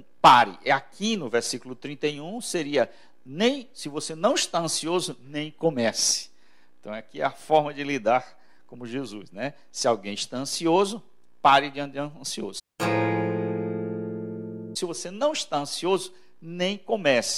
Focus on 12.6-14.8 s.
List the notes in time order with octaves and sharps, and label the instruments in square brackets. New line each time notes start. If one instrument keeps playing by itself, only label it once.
[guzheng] A2 F3 G#3 A#5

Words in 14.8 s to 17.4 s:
Se você não está ansioso, nem comece.